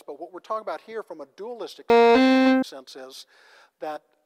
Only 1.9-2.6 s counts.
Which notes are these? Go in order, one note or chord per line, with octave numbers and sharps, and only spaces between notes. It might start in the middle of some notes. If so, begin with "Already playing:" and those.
Already playing: A#3
C4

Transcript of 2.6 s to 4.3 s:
sense is that